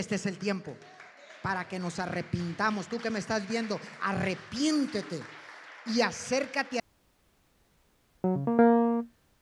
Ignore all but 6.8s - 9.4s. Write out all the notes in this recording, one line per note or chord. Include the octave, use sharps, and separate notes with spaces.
F#3
C#3
A#3
A#3